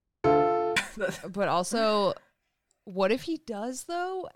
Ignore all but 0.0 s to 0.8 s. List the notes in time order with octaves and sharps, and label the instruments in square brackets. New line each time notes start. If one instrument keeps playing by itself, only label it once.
[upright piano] D2 F4 A4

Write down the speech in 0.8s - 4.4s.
but also what if he does though?